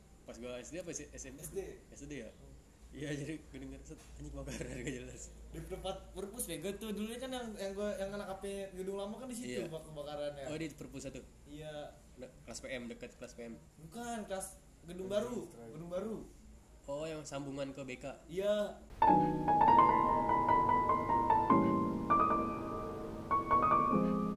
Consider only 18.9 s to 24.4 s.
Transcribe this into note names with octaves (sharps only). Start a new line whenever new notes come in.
A5
D#3 F#3 B3 D4 G#5
G#5
A5
A#5
C6
B5
A#5
B5
B5
B5
C6
A#5
A5
A2 E3 G3 A#3 C#4 C6
D6
D#6
D6
C#6
C#6
D#6
D6
F3 G#3 C4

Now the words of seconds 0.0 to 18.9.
Pas gua SD apa sih? SMP SD SD ya? Iya jadi gue denger set anjing kebakaran nggak jelas. Di tempat perpus bego tuh. Dulu kan yang yang gua yang anak HP gedung lama kan di situ Iya. bak kebakarannya oh di perpus satu? Iya. Nah, kelas PM dekat kelas PM bukan kelas gedung baru. Gedung baru oh yang sambungan ke BK iya.